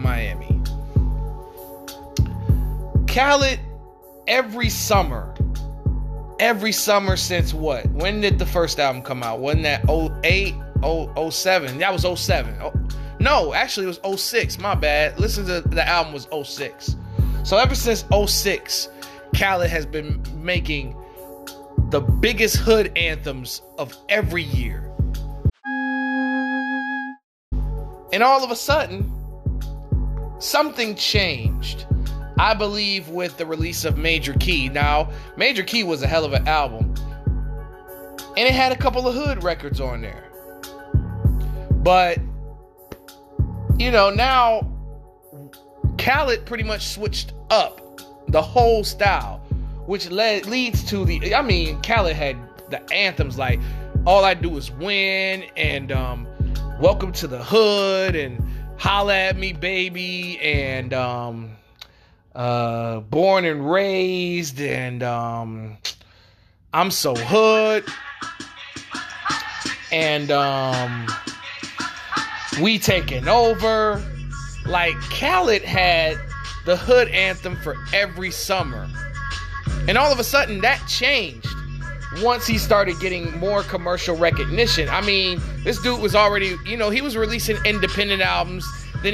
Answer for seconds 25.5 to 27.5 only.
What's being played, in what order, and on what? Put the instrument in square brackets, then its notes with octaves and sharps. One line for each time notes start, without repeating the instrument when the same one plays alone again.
[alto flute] C4 [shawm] G#5